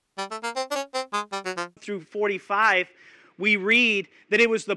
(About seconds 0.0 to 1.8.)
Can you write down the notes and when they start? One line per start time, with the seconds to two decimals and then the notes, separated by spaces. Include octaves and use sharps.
0.18 G3
0.31 A3
0.43 A#3
0.56 C4
0.71 D4
0.75 C#4
0.94 C4
1.13 G#3
1.32 G3
1.45 F#3
1.57 F3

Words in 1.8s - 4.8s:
through 45, we read that it was the